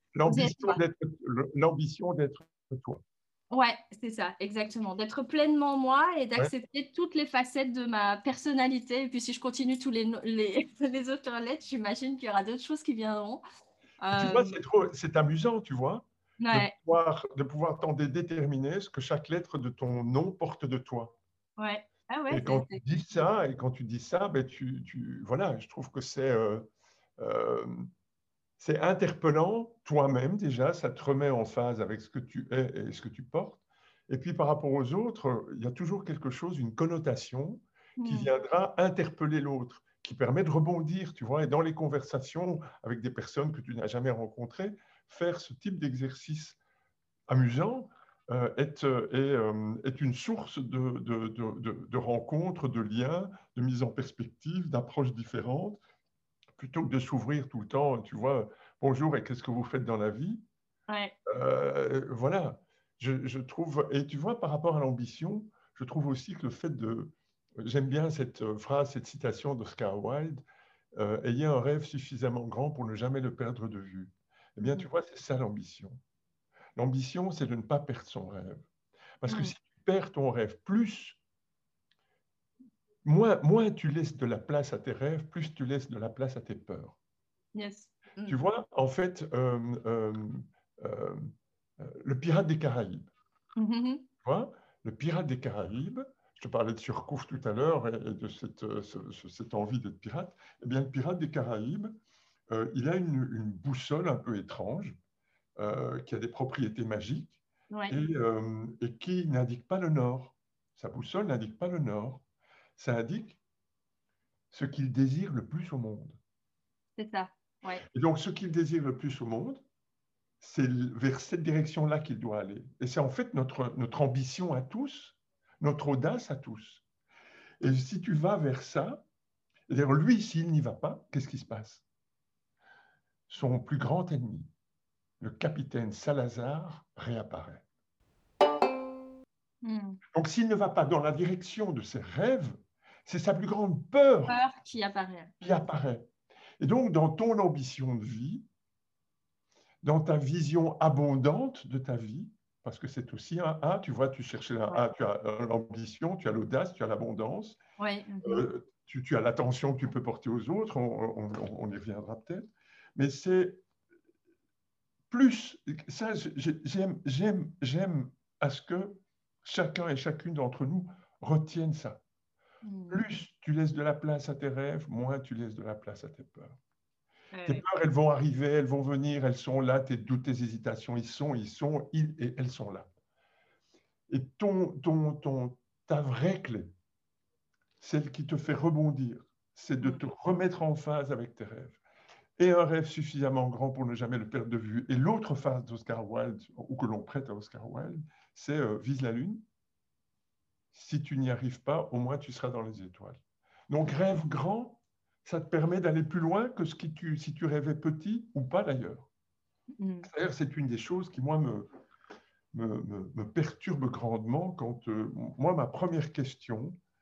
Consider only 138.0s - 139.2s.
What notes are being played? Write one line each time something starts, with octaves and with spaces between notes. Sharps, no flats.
D3 D4
C4